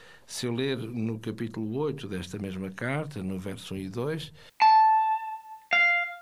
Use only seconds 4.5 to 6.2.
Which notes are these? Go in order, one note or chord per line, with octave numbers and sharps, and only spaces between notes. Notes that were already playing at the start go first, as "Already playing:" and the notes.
A5
F5